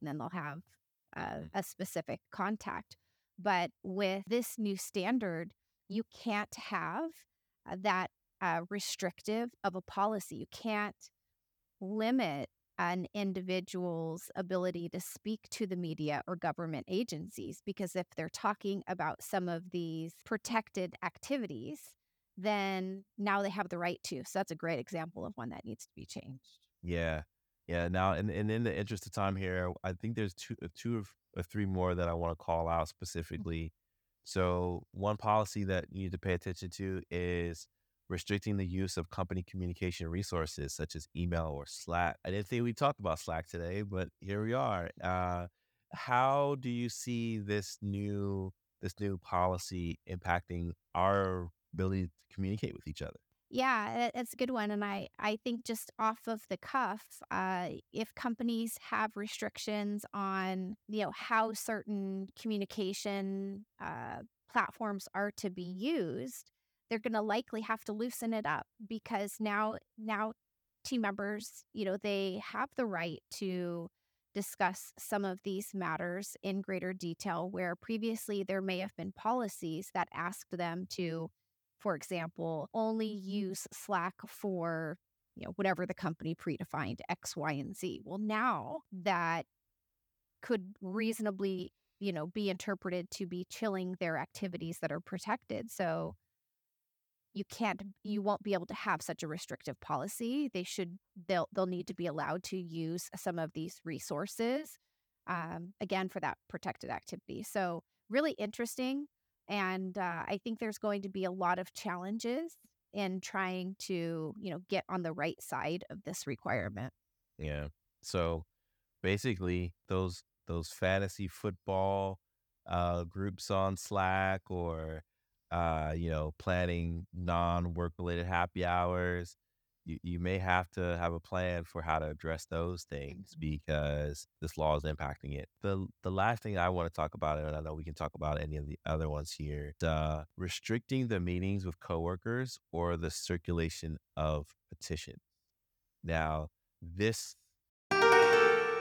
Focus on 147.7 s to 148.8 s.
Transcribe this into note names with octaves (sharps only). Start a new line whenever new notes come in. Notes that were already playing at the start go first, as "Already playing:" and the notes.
G4
A#4
F#4
G4
A4